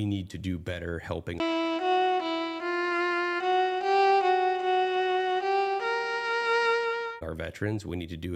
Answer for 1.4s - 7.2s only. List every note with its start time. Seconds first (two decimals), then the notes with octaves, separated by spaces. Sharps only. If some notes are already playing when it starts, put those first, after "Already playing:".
Already playing: E4
1.82 F#4
2.23 E4
2.63 F4
3.42 F#4
3.83 G4
4.23 F#4
4.63 F#4
5.42 G4
5.83 A#4